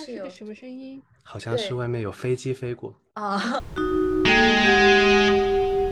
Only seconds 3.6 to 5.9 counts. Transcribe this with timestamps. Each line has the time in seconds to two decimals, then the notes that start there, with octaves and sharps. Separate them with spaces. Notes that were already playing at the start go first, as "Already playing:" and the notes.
3.76 D#4 F#4
4.26 G#3 A#3 A4 G5
4.64 G4 F#5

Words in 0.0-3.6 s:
是有什么声音？好像是外面有飞机飞过啊，